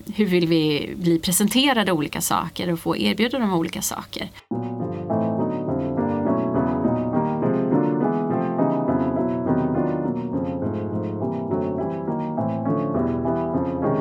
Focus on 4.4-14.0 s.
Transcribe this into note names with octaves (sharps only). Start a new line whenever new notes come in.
A#2 F#3 B3
G2 D3 F3
A2 E3 A3 C4 D#4
D3 F#3 B3 D#4
F2 D3 G3 C4 E4
G2 D3 G3 A#3 D4
B2 F#3 A3 C#4 E4
E2 C#3 F#3 B3 E4
A#2 F#3 B3 D#4
D#3 G3 A#3
C3 F3 G#3
D3 F#3 A#3 D4 F4
E3 G#3 B3
C3 F3 A3 C4
C#3 E3 G3 B3 D#4
F2 C#3 F#3 B3 E4
B2 F#3 B3 E4
E2 C3 D#3 F#3 B3
D#3 F#3 B3 D4 F4
B2 F#3 A#3
F2 C#3 F3
G#2 F3 A3
G#2 F3 A3
C3 E3 G3 A#3
F#2 D3 F#3 A3 C4
E3 G3 C4 E4
D#3 F#3 A#3
A2 E3 A3 C4 E4
D3 F3 A3 C#4
E2 B2 G3 B3 E4
E3 G3 B3 E4
F2 C#3 F3
C3 D#3 G#3 C#4